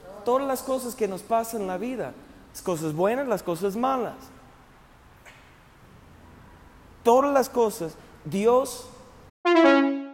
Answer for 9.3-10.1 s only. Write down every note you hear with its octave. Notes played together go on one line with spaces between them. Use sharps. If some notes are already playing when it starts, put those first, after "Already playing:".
F4
E4
C#4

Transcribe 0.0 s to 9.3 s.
todas las cosas que nos pasan en la vida, las cosas buenas, las cosas malas, todas las cosas, Dios